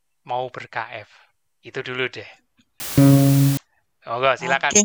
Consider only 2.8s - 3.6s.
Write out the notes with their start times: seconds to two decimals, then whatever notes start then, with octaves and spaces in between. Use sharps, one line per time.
2.97 C#3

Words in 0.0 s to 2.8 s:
mau ber-KF? Itu dulu deh.